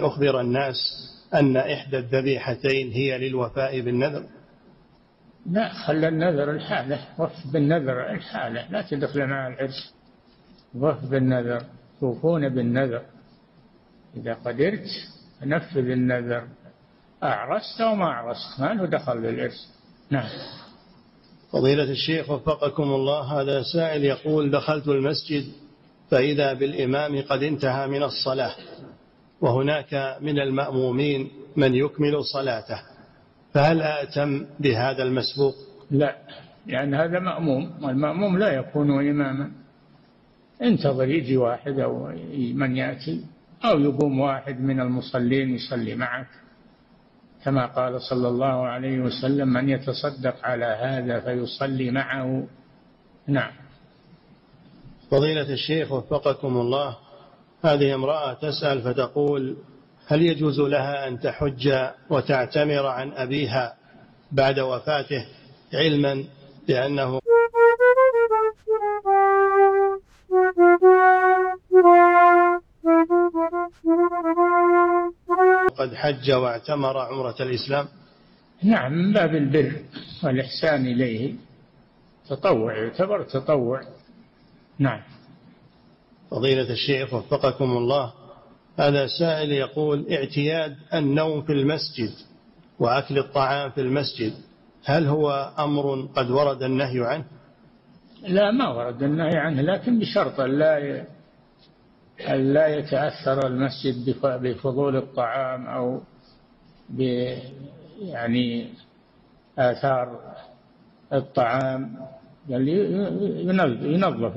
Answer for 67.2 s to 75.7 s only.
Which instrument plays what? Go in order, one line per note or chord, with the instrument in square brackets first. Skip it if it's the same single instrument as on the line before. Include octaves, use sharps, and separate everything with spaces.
[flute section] A#4
A#4
B4
C5
A#4
A4
A4
G#4
G4
F#4
F4
F#4
F#4
F4
E4
F4
E4
F4
E4
F4
F4
E4
F4
F4
F#4